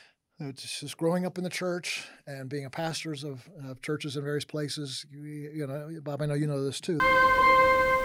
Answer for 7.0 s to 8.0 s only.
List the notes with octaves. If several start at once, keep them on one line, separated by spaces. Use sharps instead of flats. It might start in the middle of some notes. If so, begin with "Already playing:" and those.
Already playing: C5
C5